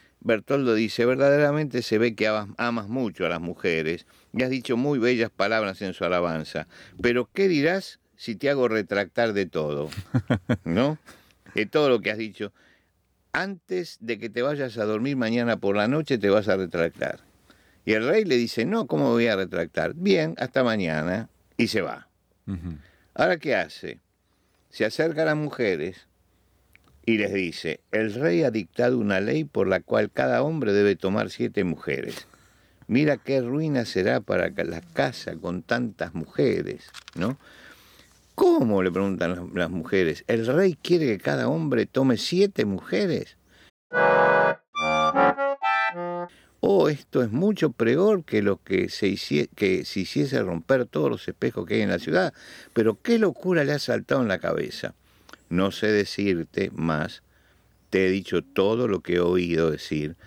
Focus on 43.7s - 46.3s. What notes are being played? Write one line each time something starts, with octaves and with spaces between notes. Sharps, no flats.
C#3 E3 F#3 G#3 A#3 B4
D#2 D6
D#2 D3 F3 G3 C4 C#4
C#4
E5 G5 A5
F3